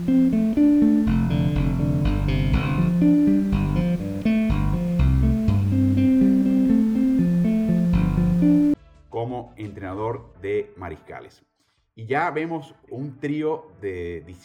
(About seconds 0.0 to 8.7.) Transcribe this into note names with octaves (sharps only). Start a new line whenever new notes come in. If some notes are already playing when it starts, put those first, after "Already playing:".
Already playing: F3
C4
A3
D4
A3
F1
D3
F1
D3
G1
C3
G1
F3
D4
G3
G1
F3
G2
A3
G1
F3
C2
A3
G2
C4
C4
G3
C4
A3
C4
F3
A3
F3
G1
F3
D4